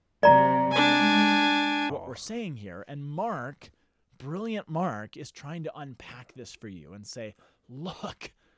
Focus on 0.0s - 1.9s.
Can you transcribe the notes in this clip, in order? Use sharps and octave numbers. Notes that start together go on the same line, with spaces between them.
C3 F#3 D5 A#5
G#3 D4 G#5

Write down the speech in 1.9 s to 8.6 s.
what we're saying here. And Mark, brilliant Mark, is trying to unpack this for you and say, look,